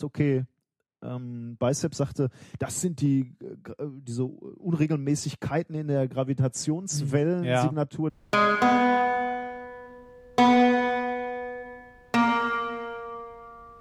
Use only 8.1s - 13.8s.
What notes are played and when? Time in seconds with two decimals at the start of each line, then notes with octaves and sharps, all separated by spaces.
8.33 G#3
8.62 B3
10.38 B3
12.14 A#3